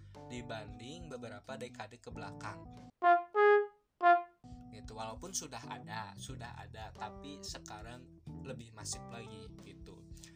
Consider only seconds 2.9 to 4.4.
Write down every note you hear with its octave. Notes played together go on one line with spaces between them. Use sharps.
F4
G#4
F4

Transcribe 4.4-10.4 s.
Gitu. Walaupun sudah ada, sudah ada, tapi sekarang lebih masif lagi gitu.